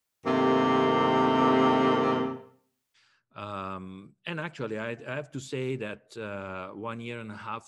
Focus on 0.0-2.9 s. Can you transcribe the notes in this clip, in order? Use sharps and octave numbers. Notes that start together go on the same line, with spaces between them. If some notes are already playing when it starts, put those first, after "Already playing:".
G2 C3 D#3 A3 A#3 C4